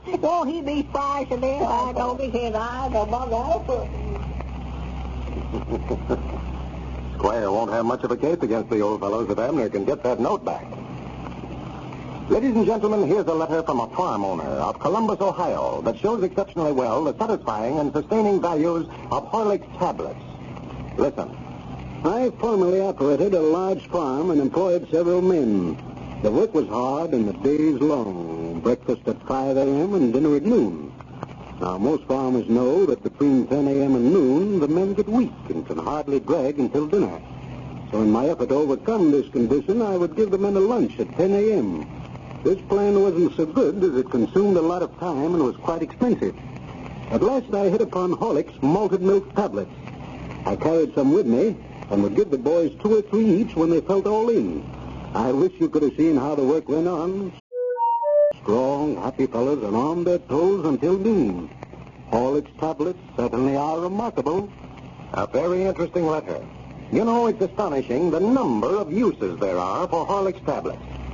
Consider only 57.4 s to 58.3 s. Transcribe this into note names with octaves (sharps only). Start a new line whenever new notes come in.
B4
A#5
D5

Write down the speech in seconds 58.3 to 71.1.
Strong, happy fellows and on their toes until noon. Horlick's tablets certainly are remarkable. A very interesting letter. You know, it's astonishing the number of uses there are for Horlick's tablets.